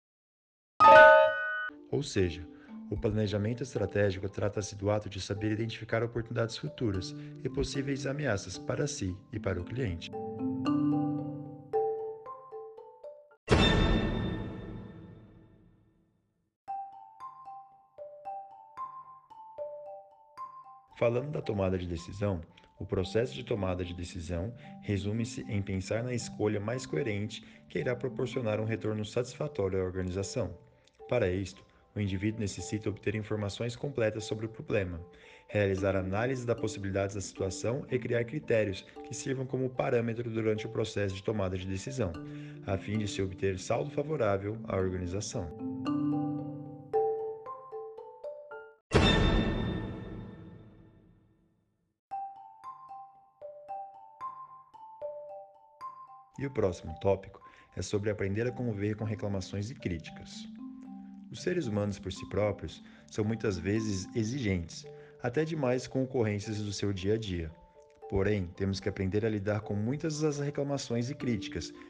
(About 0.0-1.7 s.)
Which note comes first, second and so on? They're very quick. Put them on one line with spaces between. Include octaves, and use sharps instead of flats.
D#6 A5 C#5 D#5 F#6